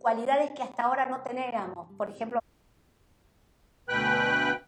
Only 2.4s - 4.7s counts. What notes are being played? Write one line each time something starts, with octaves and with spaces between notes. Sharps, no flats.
D2 B2 B4 G5 F#6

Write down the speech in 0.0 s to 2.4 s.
cualidades que hasta ahora no teníamos. Por ejemplo,